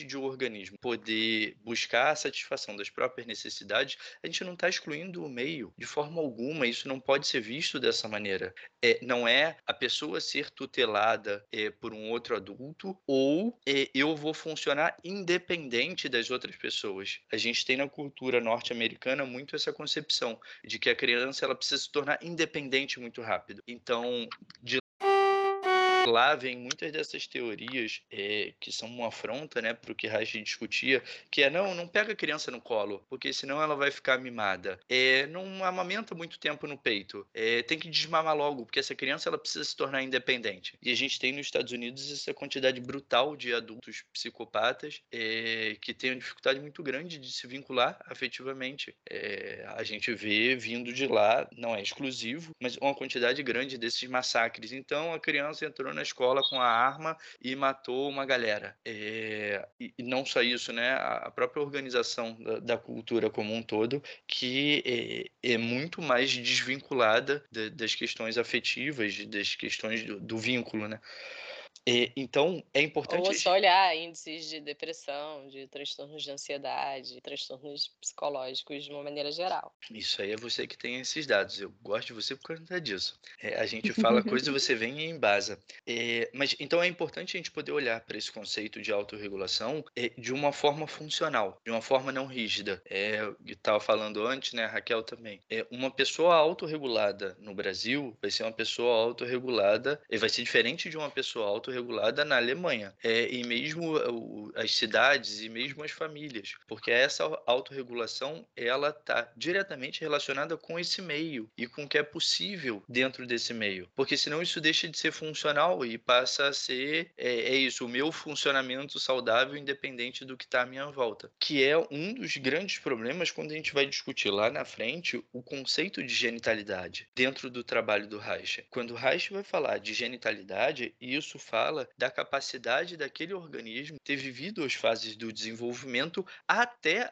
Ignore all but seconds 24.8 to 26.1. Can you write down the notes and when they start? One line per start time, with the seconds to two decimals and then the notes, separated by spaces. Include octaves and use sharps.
25.02 G4
25.65 F#4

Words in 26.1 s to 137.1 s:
lá vem muitas dessas teorias é, que são uma afronta né, para o que Reich discutia, que é não, não pega a criança no colo, porque senão ela vai ficar mimada. É, não amamenta muito tempo no peito. É, tem que desmamar logo, porque essa criança ela precisa se tornar independente. E a gente tem nos Estados Unidos essa quantidade brutal de adultos psicopatas é, que têm uma dificuldade muito grande de se vincular afetivamente. É, a gente vê vindo de lá, não é exclusivo, mas uma quantidade grande desses massacres. Então a criança entrou na escola com a arma e matou uma galera. É, e não só isso, né? A própria organização da, da cultura como um todo, que é, é muito mais desvinculada de, das questões afetivas, das questões do, do vínculo, né? É, então, é importante. Ou só olhar índices de depressão, de transtornos de ansiedade, transtornos psicológicos de uma maneira geral. Isso aí é você que tem esses dados. Eu gosto de você por conta disso. É, a gente fala coisa e você vem e embasa. É, mas então é importante a gente poder olhar para esse conceito de autorregulação é, de uma forma funcional, de uma forma não rígida. É, eu estava falando antes, né, Raquel também. É, uma pessoa autorregulada no Brasil vai ser uma pessoa autorregulada e vai ser diferente de uma pessoa autorregulada na Alemanha. É, e mesmo as cidades e mesmo as famílias, porque essa autorregulação ela está diretamente relacionada com esse meio e com o que é possível dentro desse meio, porque senão isso deixa de ser funcional e passa a ser é, é isso, o meu funcionamento saudável independente do que está à minha volta, que é um dos grandes problemas quando a gente vai discutir lá na frente o conceito de genitalidade dentro do trabalho do Reich. Quando o Reich vai falar de genitalidade, isso fala da capacidade daquele organismo ter vivido as fases do desenvolvimento até